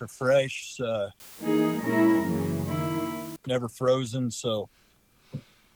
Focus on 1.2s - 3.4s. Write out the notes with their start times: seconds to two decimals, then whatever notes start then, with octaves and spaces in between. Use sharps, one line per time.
1.41 E3 A#3 D#4 G#4
1.83 A#2 G#3 C#4 E4 A#4
2.24 F#2 C#3 E3 A#3
2.66 D#3 A#3 E4